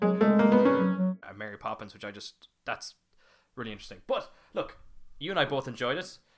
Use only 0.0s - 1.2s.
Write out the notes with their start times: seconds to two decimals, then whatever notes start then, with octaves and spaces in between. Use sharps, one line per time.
0.02 F#3 G#3
0.21 G#3 A3
0.39 A#3
0.52 B3
0.65 C#4
0.78 F#3
0.97 F#3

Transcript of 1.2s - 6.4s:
and Mary Poppins, which I just that's really interesting. But look, you and I both enjoyed it.